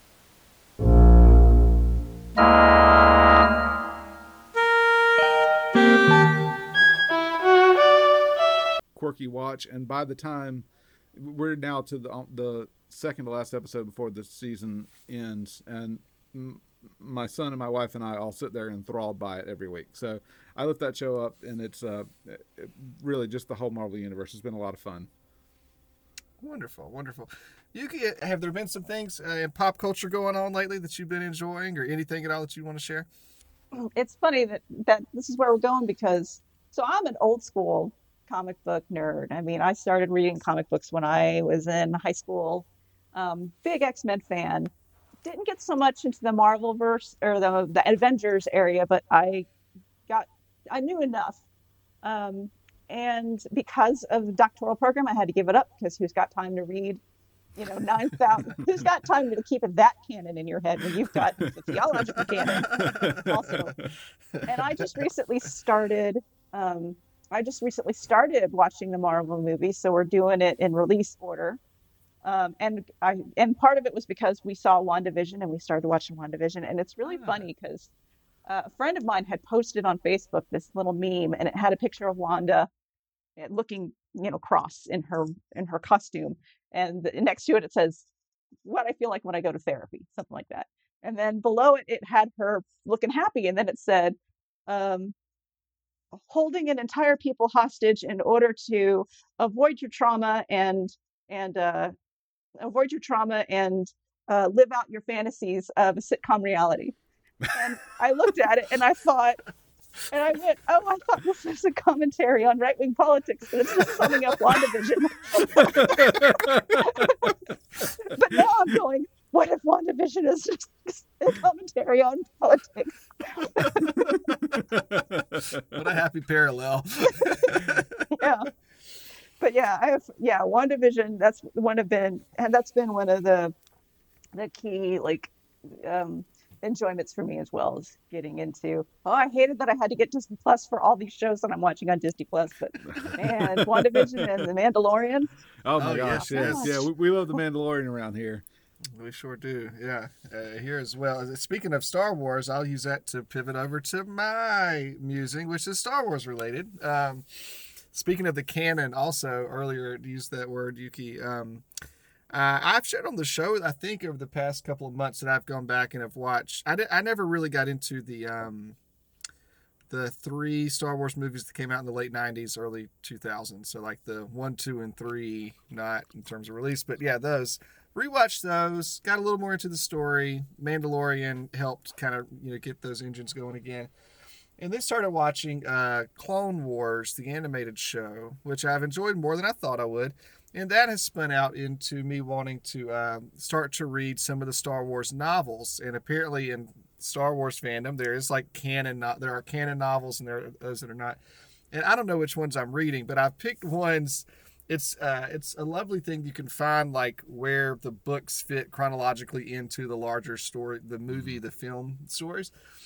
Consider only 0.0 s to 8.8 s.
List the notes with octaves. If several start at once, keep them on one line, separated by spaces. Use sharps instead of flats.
A#1
D2 G#3 A#3 E4 D#5 F6
A#4
D#5 G5
A#3 C4 G4 A#4
D#3 A5
G#6
E4
F#4
D5
E5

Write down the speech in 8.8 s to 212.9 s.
quirky watch, and by the time we're now to the the second to last episode before the season ends, and my son and my wife and I all sit there enthralled by it every week. So I lift that show up, and it's uh, really just the whole Marvel universe. It's been a lot of fun. Wonderful, wonderful. Yuki, have there been some things uh, in pop culture going on lately that you've been enjoying, or anything at all that you want to share? It's funny that that this is where we're going because so I'm an old school comic book nerd. I mean, I started reading comic books when I was in high school. Um, big X Men fan. Didn't get so much into the Marvel verse or the the Avengers area, but I got I knew enough. Um, and because of the doctoral program, I had to give it up because who's got time to read, you know, 9,000? who's got time to keep that canon in your head when you've got the theological canon also? And I just recently started, um, I just recently started watching the Marvel movies. So we're doing it in release order. Um, and I and part of it was because we saw WandaVision and we started watching WandaVision. And it's really funny because uh, a friend of mine had posted on Facebook this little meme, and it had a picture of Wanda eh, looking, you know, cross in her in her costume, and the, next to it it says, "What I feel like when I go to therapy," something like that. And then below it, it had her looking happy, and then it said, um, "Holding an entire people hostage in order to avoid your trauma and and uh, avoid your trauma and uh, live out your fantasies of a sitcom reality." and I looked at it and I thought, and I went, oh, I thought this was a commentary on right wing politics, but it's just summing up WandaVision. but now I'm going, what if WandaVision is just a commentary on politics? what a happy parallel. yeah. But yeah, I have yeah, WandaVision, that's one of been and that's been one of the the key like um enjoyments for me as well as getting into. Oh, I hated that I had to get Disney Plus for all these shows that I'm watching on Disney Plus, but man, WandaVision and The Mandalorian. Oh my Oh, gosh, yes, yes, yes. yeah, we, we love the Mandalorian around here. We sure do. Yeah. Uh, here as well. Speaking of Star Wars, I'll use that to pivot over to my musing, which is Star Wars related. Um, speaking of the canon, also earlier used that word, Yuki. Um, uh, I've shared on the show, I think, over the past couple of months that I've gone back and have watched. I, di- I never really got into the um, the three Star Wars movies that came out in the late '90s, early 2000s. So like the one, two, and three, not in terms of release, but yeah, those rewatched those, got a little more into the story. Mandalorian helped kind of you know get those engines going again. And then started watching uh, Clone Wars, the animated show, which I've enjoyed more than I thought I would. And that has spun out into me wanting to um, start to read some of the Star Wars novels. And apparently, in Star Wars fandom, there is like canon. No- there are canon novels, and there are those that are not. And I don't know which ones I'm reading, but I've picked ones it's uh it's a lovely thing you can find like where the books fit chronologically into the larger story the movie the film stories.